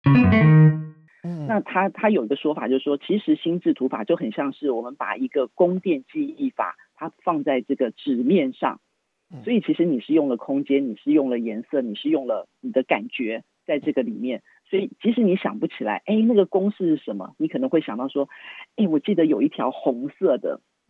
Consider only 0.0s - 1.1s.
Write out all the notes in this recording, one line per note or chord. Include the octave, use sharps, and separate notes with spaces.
C#3
B3
F#2
A3
D#3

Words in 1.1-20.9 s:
嗯，那他他有一个说法，就是说，其实心智图法就很像是我们把一个宫殿记忆法，它放在这个纸面上。所以其实你是用了空间，你是用了颜色，你是用了你的感觉在这个里面。所以即使你想不起来，哎，那个公式是什么？你可能会想到说，哎，我记得有一条红色的，